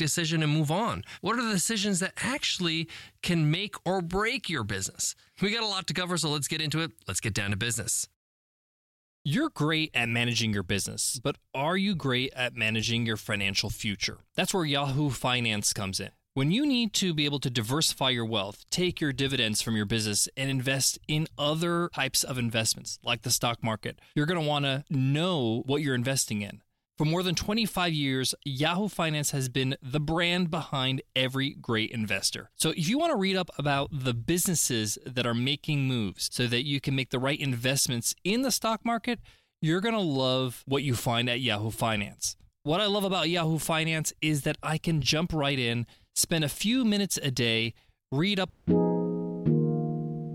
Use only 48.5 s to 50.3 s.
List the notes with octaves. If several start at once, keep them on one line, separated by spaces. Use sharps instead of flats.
F3 B3 D#4 G#4
D#3 A#3 F4